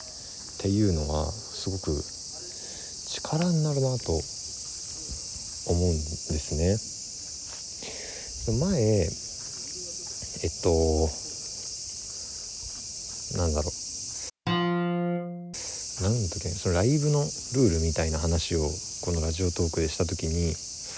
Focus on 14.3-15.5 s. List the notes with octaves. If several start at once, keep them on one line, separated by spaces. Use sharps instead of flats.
F3